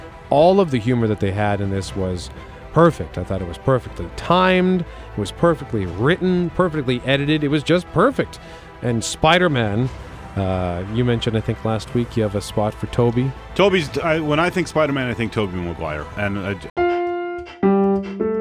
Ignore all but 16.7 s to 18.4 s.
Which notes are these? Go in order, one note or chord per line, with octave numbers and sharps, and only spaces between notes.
F4 F5
G3 G4
A3 A4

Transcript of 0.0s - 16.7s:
all of the humor that they had in this was perfect. I thought it was perfectly timed, it was perfectly written, perfectly edited. It was just perfect. And Spider Man. Uh, you mentioned, I think last week, you have a spot for Tobey. Tobey's. I, when I think Spider-Man, I think Tobey Maguire, and uh,